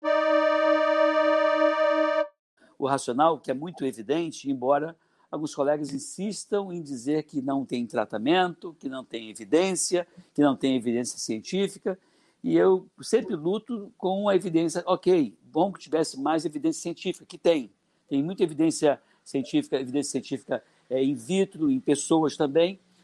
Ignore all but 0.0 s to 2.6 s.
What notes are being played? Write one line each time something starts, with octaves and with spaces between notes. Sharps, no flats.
D#4 D5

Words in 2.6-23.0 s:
o racional, que é muito evidente, embora alguns colegas insistam em dizer que não tem tratamento, que não tem evidência, que não tem evidência científica, e eu sempre luto com a evidência, ok, bom que tivesse mais evidência científica, que tem, tem muita evidência científica, evidência científica é, in vitro, em pessoas também,